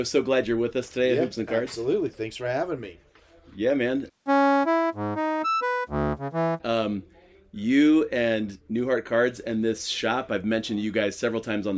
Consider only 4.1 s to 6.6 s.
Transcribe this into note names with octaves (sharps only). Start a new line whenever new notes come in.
C#4
E4
G#2
D#4
E6
B4
D2
C#3
E3